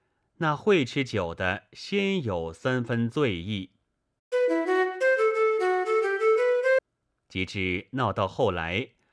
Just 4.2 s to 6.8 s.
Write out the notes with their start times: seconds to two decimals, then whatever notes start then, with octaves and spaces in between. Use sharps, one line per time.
4.32 B4
4.49 E4
4.67 F#4
5.01 C5
5.18 A4
5.34 A4
5.60 F#4
5.86 A4
6.03 G4
6.20 A4
6.37 B4
6.63 C5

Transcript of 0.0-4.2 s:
那会吃酒的，先有三分醉意。